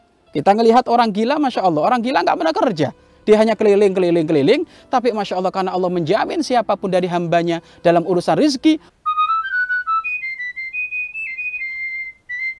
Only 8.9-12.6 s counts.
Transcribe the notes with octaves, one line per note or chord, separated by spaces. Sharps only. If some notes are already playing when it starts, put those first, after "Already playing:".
D#6
D#6
E6
G6
F#6
F#6
E6
D#7
C7
B6
C7
D#7
D#7
E7
C7
D#7
D#7
C7
B6
C7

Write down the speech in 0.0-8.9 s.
Kita melihat orang gila, Masya Allah. Orang gila nggak pernah kerja. Dia hanya keliling, keliling, keliling. Tapi Masya Allah karena Allah menjamin siapa pun dari hambanya dalam urusan rizki.